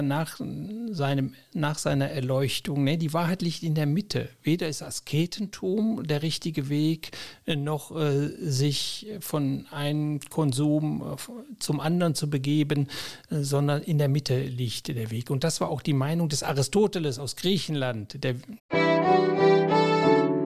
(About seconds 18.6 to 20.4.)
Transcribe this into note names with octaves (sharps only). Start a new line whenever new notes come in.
E3 G3 D4 E4
E3 G3 D4 F#4
E3 G3 D4 G4
E3 G3 D4 A4
D3 F#3 C#4 E4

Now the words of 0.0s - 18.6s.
nach seinem, nach seiner Erleuchtung, nee, die Wahrheit liegt in der Mitte. Weder ist Asketentum der richtige Weg, noch äh, sich von einem Konsum äh, zum anderen zu begeben, äh, sondern in der Mitte liegt der Weg. Und das war auch die Meinung des Aristoteles aus Griechenland, der,